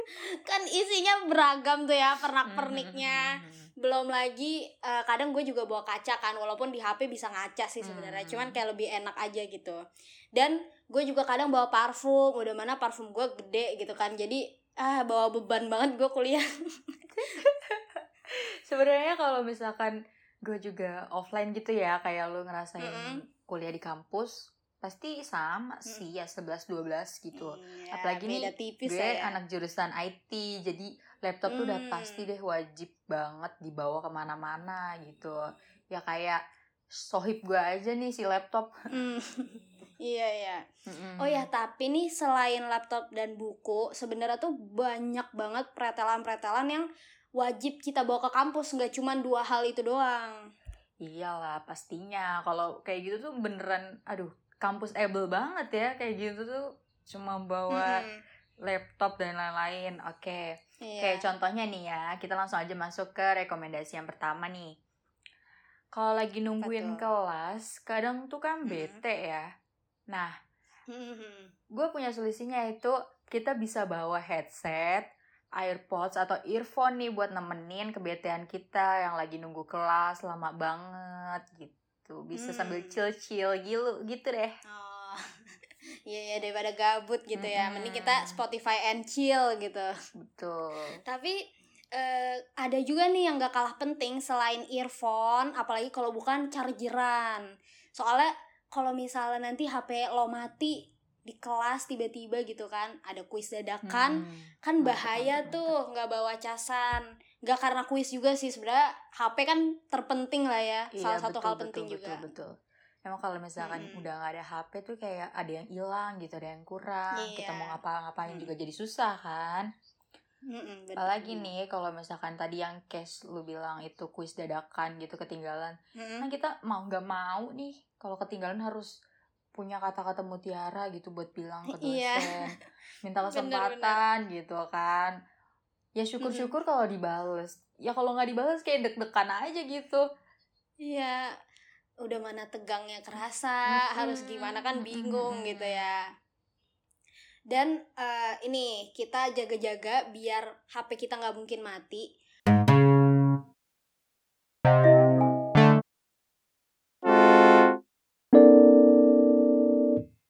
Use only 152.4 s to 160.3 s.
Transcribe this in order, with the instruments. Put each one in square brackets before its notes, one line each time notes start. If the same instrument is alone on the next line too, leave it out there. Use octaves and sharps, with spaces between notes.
[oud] G#2
C#3
[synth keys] C3 [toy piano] D#5 F5 F#5
[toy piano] E4 D#5 E5
A4 G#5
[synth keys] D3 A3
[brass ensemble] G#3 C4 F4 F#4 A4
[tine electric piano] B3 C#4 D#4 A4 A#4 D5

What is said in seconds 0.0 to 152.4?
kan isinya beragam tuh ya pernak-perniknya Hmm. belum lagi eh, kadang gue juga bawa kaca kan walaupun di HP bisa ngaca sih sebenarnya Hmm. cuman kayak lebih enak aja gitu dan gue juga kadang bawa parfum udah mana parfum gue gede gitu kan jadi ah bawa beban banget gue kuliah Sebenarnya kalau misalkan gue juga offline gitu ya, kayak lu ngerasain Mm-mm. kuliah di kampus, pasti sama sih ya 11 12 gitu. Iya, Apalagi nih, tipis gue ya anak jurusan IT, jadi laptop tuh udah Hmm. pasti deh wajib banget dibawa ke mana-mana gitu. Ya kayak sohib gue aja nih si laptop. Hmm. iya iya Mm-mm. Oh ya, tapi nih selain laptop dan buku, sebenarnya tuh banyak banget pretelan-pretelan yang wajib kita bawa ke kampus, nggak cuma dua hal itu doang. Iyalah pastinya. Kalau kayak gitu tuh beneran, aduh, kampus able banget ya kayak gitu tuh cuma bawa Mm-mm. laptop dan lain-lain. Oke. Iya. Kayak contohnya nih ya, kita langsung aja masuk ke rekomendasi yang pertama nih. Kalau lagi nungguin tuh? kelas, kadang tuh kan Hmm. bete ya. Nah, gue punya solusinya itu kita bisa bawa headset, AirPods atau earphone nih buat nemenin kebetean kita yang lagi nunggu kelas lama banget gitu. Bisa Hmm. sambil chill-chill gitu, gitu deh. Oh. Iya ya daripada gabut gitu ya. Mm-mm. Mending kita Spotify and chill gitu. Betul. Tapi eh, ada juga nih yang gak kalah penting selain earphone, apalagi kalau bukan chargeran. Soalnya kalau misalnya nanti HP lo mati di kelas tiba-tiba gitu kan, ada kuis dadakan, Hmm. kan bahaya mantap, tuh nggak bawa casan. Nggak karena kuis juga sih sebenarnya HP kan terpenting lah ya, salah satu betul, hal betul, penting betul, juga. Betul, Emang kalau misalkan Mm-mm. udah nggak ada HP tuh kayak ada yang hilang gitu, ada yang kurang. Kita Iya. mau ngapa-ngapain Mm. juga jadi susah kan. Mm-mm, bener, Apalagi nih kalau misalkan tadi yang case lu bilang itu kuis dadakan gitu ketinggalan. Mm-mm. Kan kita mau nggak mau nih kalau ketinggalan harus punya kata-kata mutiara gitu buat bilang ke dosen. Iya. Minta kesempatan gitu kan. Ya syukur-syukur kalau dibales. Ya kalau nggak dibales kayak deg-degan aja gitu. Iya, udah mana tegangnya kerasa, Mm-mm. harus gimana kan bingung Mm-mm. gitu ya. Dan eh, ini kita jaga-jaga biar HP kita nggak mungkin mati.